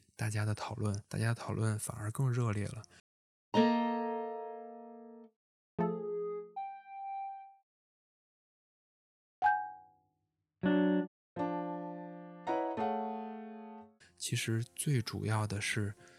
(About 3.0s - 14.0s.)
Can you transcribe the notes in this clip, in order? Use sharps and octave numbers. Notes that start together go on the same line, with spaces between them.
A#3 A4 D#5 A#5
F3 A3 G#4 A4
G5
F#5 G#5 G6
F#3 D4
F3 D4
E4 B4 C#5 D#5 F#5 A#5
A3 G#4 C#5 F5 F#5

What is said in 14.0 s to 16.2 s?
其实最主要的是，